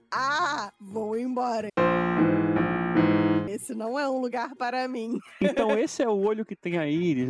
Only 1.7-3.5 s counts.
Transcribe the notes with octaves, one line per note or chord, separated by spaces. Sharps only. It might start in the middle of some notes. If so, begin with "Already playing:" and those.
A#1 C5
G#2 E3
A#1
G#2 E3